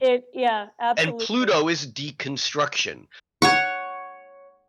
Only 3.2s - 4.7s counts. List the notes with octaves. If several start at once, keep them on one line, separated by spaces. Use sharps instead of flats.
C#5 F#5 C#6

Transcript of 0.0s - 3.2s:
it yeah absolutely And Pluto is deconstruction.